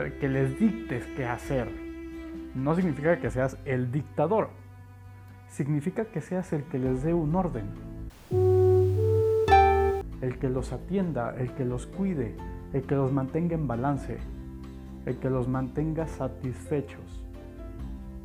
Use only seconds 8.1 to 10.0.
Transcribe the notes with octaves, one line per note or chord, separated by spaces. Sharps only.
G2 F#4
A4
D#2 G4 A4 G5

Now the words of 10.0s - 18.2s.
el que los atienda, el que los cuide, el que los mantenga en balance, el que los mantenga satisfechos.